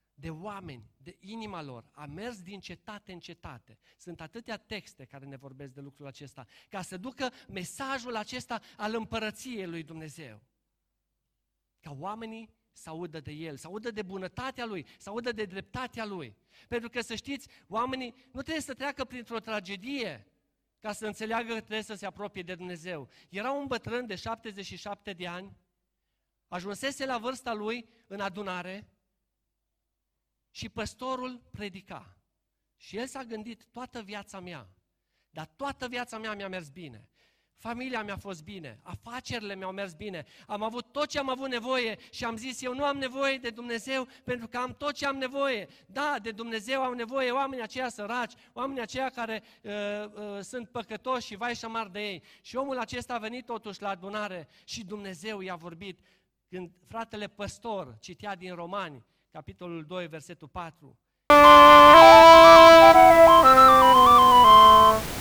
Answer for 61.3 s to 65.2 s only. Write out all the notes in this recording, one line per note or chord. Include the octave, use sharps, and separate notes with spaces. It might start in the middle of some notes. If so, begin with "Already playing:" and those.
Already playing: D4
C6
E4
G5
A5
B5
C6
D6
C6
B5
G5
E4 F#5
E5
C6
C4 E6
E6
D6
B5
B3 C6
D6
C6
B5
A3 C6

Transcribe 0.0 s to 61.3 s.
de oameni, de inima lor, a mers din cetate în cetate. Sunt atâtea texte care ne vorbesc de lucrul acesta, ca să ducă mesajul acesta al împărăției lui Dumnezeu ca oamenii să audă de El, să audă de bunătatea Lui, să audă de dreptatea Lui. Pentru că să știți, oamenii nu trebuie să treacă printr-o tragedie ca să înțeleagă că trebuie să se apropie de Dumnezeu. Era un bătrân de 77 de ani, ajunsese la vârsta lui în adunare și păstorul predica. Și el s-a gândit, toată viața mea, dar toată viața mea mi-a mers bine. Familia mi-a fost bine, afacerile mi-au mers bine, am avut tot ce am avut nevoie și am zis eu nu am nevoie de Dumnezeu pentru că am tot ce am nevoie. Da, de Dumnezeu au nevoie oamenii aceia săraci, oamenii aceia care uh, uh, sunt păcătoși și vai și amar de ei. Și omul acesta a venit totuși la adunare și Dumnezeu i-a vorbit. Când fratele păstor citea din Romani, capitolul 2, versetul 4,